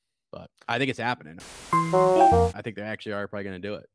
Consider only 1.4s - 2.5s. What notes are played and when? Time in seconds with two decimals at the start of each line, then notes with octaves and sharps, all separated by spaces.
1.73 E3 C6
1.93 F#3
2.16 E4 F4 G5
2.32 F2 A#3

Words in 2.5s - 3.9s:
I think they actually are probably going to do it.